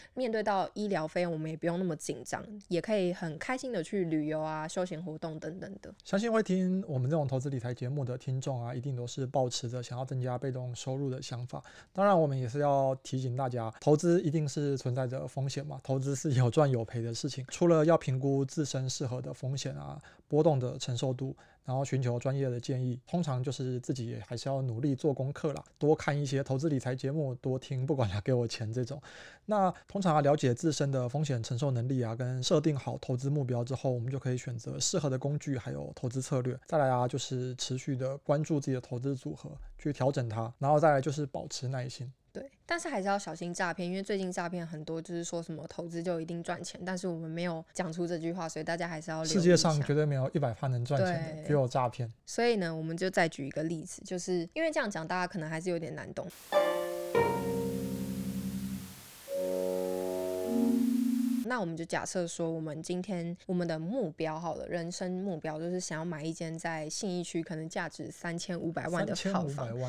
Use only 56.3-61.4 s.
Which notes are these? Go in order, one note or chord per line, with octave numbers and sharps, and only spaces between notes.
F3 D5 A5
C2 F#2 A#4
F#2 B4 C#5
A#3 C4 C#4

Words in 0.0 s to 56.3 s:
面对到医疗费用，我们也不用那么紧张，也可以很开心的去旅游啊、休闲活动等等的。相信会听我们这种投资理财节目的听众啊，一定都是抱持着。想要增加被动收入的想法，当然我们也是要提醒大家，投资一定是存在着风险嘛， 投资是有赚有赔的事情。除了要评估自身适合的风险啊，波动的承受度，然后寻求专业的建议，通常就是自己还是要努力做功课啦，多看一些投资理财节目，多听，不管他给我钱这种。那通常啊，了解自身的风险承受能力啊，跟设定好投资目标之后，我们就可以选择适合的工具，还有投资策略。再来啊，就是持续的关注自己的投资组合。去调整它，然后再来就是保持耐心。对，但是还是要小心诈骗，因为最近诈骗很多，就是说什么投资就一定赚钱，但是我们没有讲出这句话，所以大家还是要。世界上绝对没有一百趴能赚钱的，只有诈骗。所以呢，我们就再举一个例子，就是因为这样讲，大家可能还是有点难懂。